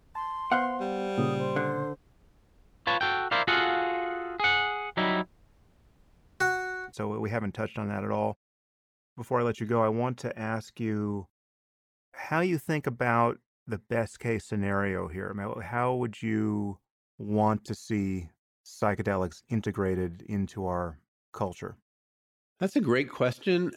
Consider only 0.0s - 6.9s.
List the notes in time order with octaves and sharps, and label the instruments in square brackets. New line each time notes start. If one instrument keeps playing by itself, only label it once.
[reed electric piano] A5 [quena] C6
[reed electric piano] B3 [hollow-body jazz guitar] C5 F5 F#5
[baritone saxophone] G3
[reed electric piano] A#2 C#3 [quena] D#6
[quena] C5
[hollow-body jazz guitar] D3
[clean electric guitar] F4 B4 C#5 A5
F#4 A4 G5
E4 A#4 C5 D5 F5
F4 F#4 G#4 A4 F5 F#5
G#4 F#5
F#3 G3 D#4 E4
[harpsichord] F#4